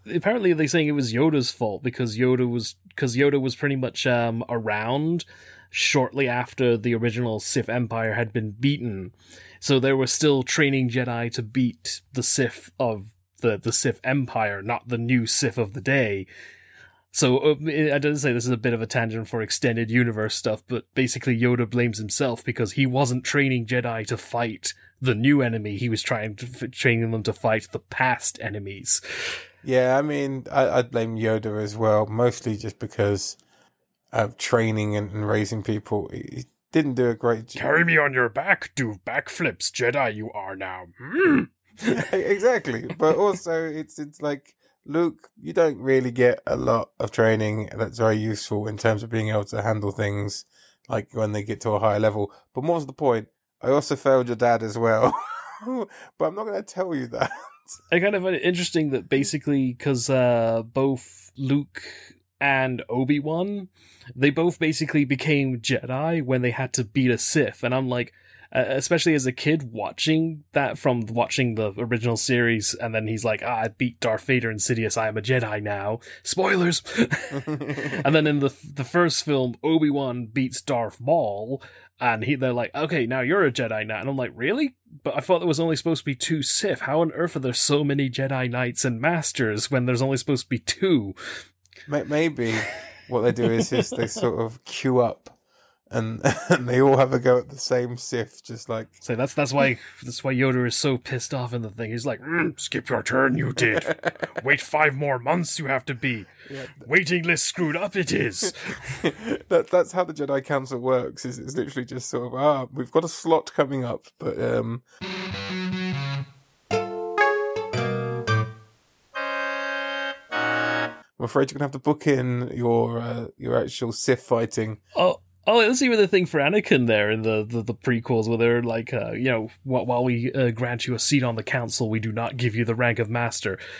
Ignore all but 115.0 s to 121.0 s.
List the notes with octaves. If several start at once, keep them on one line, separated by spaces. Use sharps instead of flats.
F#3 G3
G2 B4
F#3
F#3
C#3
F4 A4
G#4 C#5
A4
B2 A#3 D7
A2 D6 G6
C#4 C5 D#5 G6
A#2 C#4 D#4 F#4 F#5 G#6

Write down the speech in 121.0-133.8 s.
I'm afraid you're gonna have to book in your uh, your actual Sith fighting. Oh, Oh, it's even the thing for Anakin there in the, the, the prequels where they're like, uh, you know, while we uh, grant you a seat on the council, we do not give you the rank of master.